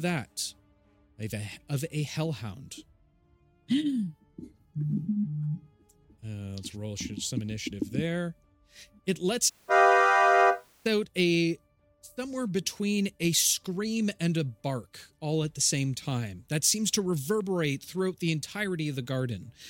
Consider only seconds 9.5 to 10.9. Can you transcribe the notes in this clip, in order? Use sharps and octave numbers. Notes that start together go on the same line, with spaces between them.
G4 B4 D#5 F5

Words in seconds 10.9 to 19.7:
out a somewhere between a scream and a bark all at the same time that seems to reverberate throughout the entirety of the garden.